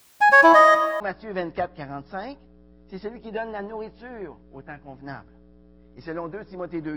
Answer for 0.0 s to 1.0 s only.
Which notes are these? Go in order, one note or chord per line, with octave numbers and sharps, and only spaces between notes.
G#5
C#5
E4
D#5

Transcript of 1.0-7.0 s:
Matthieu 24, 45, c'est celui qui donne la nourriture au temps convenable. Et selon 2 Timothée 2,